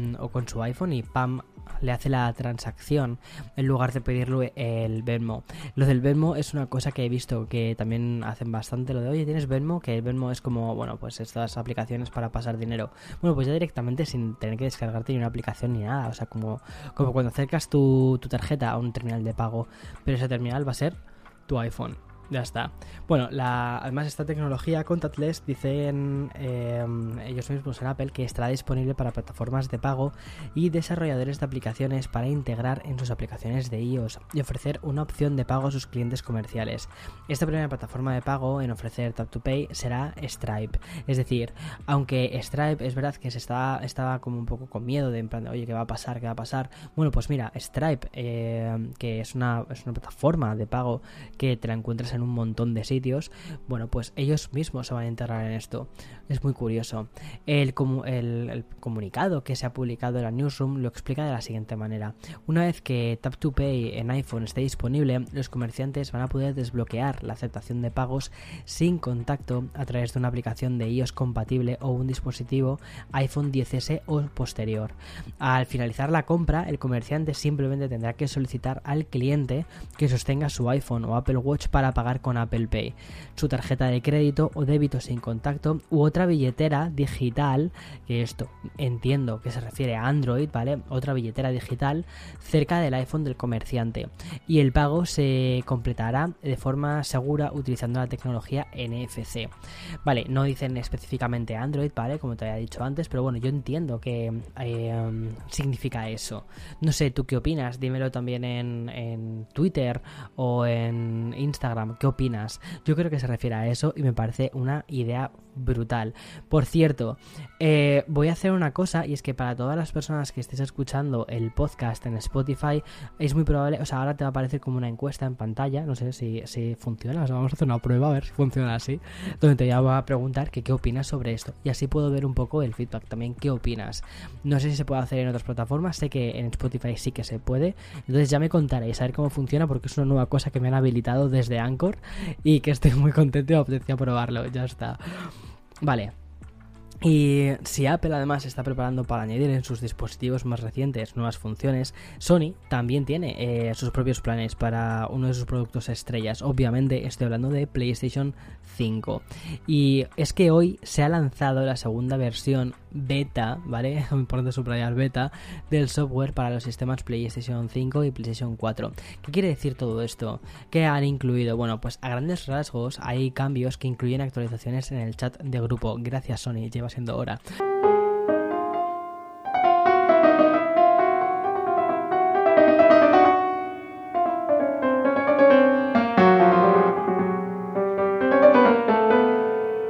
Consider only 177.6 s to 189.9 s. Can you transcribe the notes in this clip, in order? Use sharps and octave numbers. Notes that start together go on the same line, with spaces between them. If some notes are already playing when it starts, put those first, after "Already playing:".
Already playing: G4
G#3 G#4
D#4 D#5
F4 F5
F4 F5
G5
F#5
F4 F5
F#4 F#5
E4 E5
D#4 D#5
D#4 D#5
E4 E5
F4 F5
F#4 F#5
F#4 F#5
G4 G5
F#4 F#5
F4 F5
E4 E5
E4 E5
F#4 F#5
G4 G5
E4 E5
D#4 D#5
D#4 D#5
E4 E5
D#4 D#5
D4 D5
F#4 F#5
F#4 F#5
F4 F5
E4 E5
D4 D5
C#4 C#5
C4 C5
C#4 C#5
C#4 C#5
D4 D5
C#4 C#5
C4 C5
A#3 A#4
F#3 F#4
F3 F4
F3 F4
G3 G4
G#3 G#4
G4
G#3 G#4
F#3 F#4
F#3 F#4
G3 G4
G3 G4
C4 C5
C#4 C#5
D4 D5
B3 B4
A#3 A#4
A3 A4
B3 B4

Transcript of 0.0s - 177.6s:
o con su iPhone y pam, le hace la transacción en lugar de pedirle el Venmo. Lo del Venmo es una cosa que he visto que también hacen bastante. Lo de, oye, ¿tienes Venmo? Que el Venmo es como, bueno, pues estas aplicaciones para pasar dinero. Bueno, pues ya directamente sin tener que descargarte ni una aplicación ni nada. O sea, como, como cuando acercas tu, tu tarjeta a un terminal de pago. Pero ese terminal va a ser tu iPhone Ya está. Bueno, la, además esta tecnología contactless dicen eh, ellos mismos en Apple que estará disponible para plataformas de pago y desarrolladores de aplicaciones para integrar en sus aplicaciones de iOS y ofrecer una opción de pago a sus clientes comerciales. Esta primera plataforma de pago en ofrecer Tap to Pay será Stripe. Es decir, aunque Stripe es verdad que se estaba, estaba como un poco con miedo de plan de, oye, ¿qué va a pasar? ¿Qué va a pasar? Bueno, pues mira, Stripe, eh, que es una, es una plataforma de pago que te la encuentras en un montón de sitios, bueno, pues ellos mismos se van a integrar en esto. Es muy curioso. El, el, comunicado que se ha publicado en la Newsroom lo explica de la siguiente manera. Una vez que Tap to Pay en iPhone esté disponible, los comerciantes van a poder desbloquear la aceptación de pagos sin contacto a través de una aplicación de iOS compatible o un dispositivo iPhone 10S o posterior. Al finalizar la compra, el comerciante simplemente tendrá que solicitar al cliente que sostenga su iPhone o Apple Watch para pagar con Apple Pay, su tarjeta de crédito o débito sin contacto u otra billetera digital, que esto entiendo que se refiere a Android, ¿vale? Otra billetera digital cerca del iPhone del comerciante. Y el pago se completará de forma segura utilizando la tecnología NFC. Vale, no dicen específicamente Android, ¿vale? Como te había dicho antes, pero bueno, yo entiendo que eh, significa eso. No sé, ¿tú qué opinas? Dímelo también en, en Twitter o en Instagram. ¿Qué opinas? Yo creo que se refiere a eso y me parece una idea brutal. Por cierto, eh, voy a hacer una cosa y es que para todas las personas que estéis escuchando el podcast en Spotify, es muy probable, o sea, ahora te va a aparecer como una encuesta en pantalla, no sé si, si funciona, vamos a hacer una prueba a ver si funciona así, donde te voy a preguntar que qué opinas sobre esto y así puedo ver un poco el feedback también, qué opinas. No sé si se puede hacer en otras plataformas, sé que en Spotify sí que se puede, entonces ya me contaréis a ver cómo funciona porque es una nueva cosa que me han habilitado desde Anchor y que estoy muy contento y apetecía probarlo, ya está. Vale, y si Apple además está preparando para añadir en sus dispositivos más recientes nuevas funciones, Sony también tiene eh, sus propios planes para uno de sus productos estrellas. Obviamente estoy hablando de PlayStation 5. Y es que hoy se ha lanzado la segunda versión beta, ¿vale? Muy importante subrayar beta del software para los sistemas PlayStation 5 y PlayStation 4. ¿Qué quiere decir todo esto? ¿Qué han incluido? Bueno, pues a grandes rasgos hay cambios que incluyen actualizaciones en el chat de grupo. Gracias Sony, lleva siendo hora.